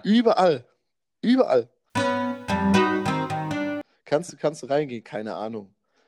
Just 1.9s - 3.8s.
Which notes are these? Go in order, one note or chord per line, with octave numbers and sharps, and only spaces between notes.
B3 C#4
F2 G3
D#4 F#4 B4
D#3 C4
D#3
D4